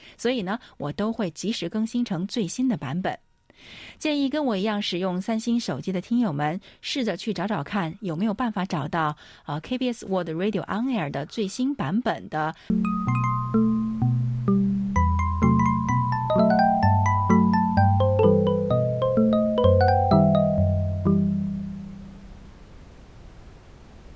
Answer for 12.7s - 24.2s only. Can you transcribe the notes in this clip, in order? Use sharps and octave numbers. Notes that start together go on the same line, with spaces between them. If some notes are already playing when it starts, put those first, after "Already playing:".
Already playing: F#3 A3
D#6
B2 C6
D#6
C6
A3
B2
G3
E2 B5
C6
C3 F#3 A3 C6
B5
C6
B2 B5
A5
D#5
F#3 A3 E5
F#5
G5
G2 A5
B5
F#3 A3 B5
A5
G2 G5
C5
A4
E3 G3 B4
B4
B2 D#5
C5
A3
D#5
B4
F#2 C5
F#5
G5
D#3 G3 E5
D#5
F#2
E3 G3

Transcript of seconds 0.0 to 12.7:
所以呢，我都会及时更新成最新的版本。建议跟我一样使用三星手机的听友们，试着去找找看有没有办法找到呃 KBS World Radio On Air 的最新版本的